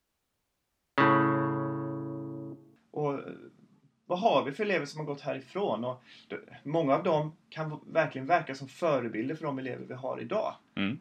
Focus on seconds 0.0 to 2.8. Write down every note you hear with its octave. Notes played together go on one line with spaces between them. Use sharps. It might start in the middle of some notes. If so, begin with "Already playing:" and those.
A2 C#3